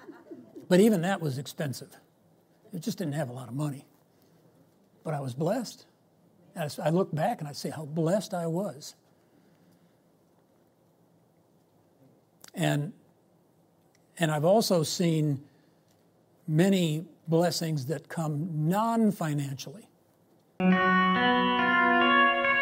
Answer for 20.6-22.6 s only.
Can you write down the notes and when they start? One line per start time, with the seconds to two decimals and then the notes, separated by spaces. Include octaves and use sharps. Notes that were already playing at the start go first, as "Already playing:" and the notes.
Already playing: F#3
20.72 F#4
21.16 B3
21.59 F4
22.01 C#5
22.44 C#5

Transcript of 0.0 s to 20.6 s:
But even that was expensive. It just didn't have a lot of money. But I was blessed. And I look back and I say how blessed I was. And and I've also seen many blessings that come non financially.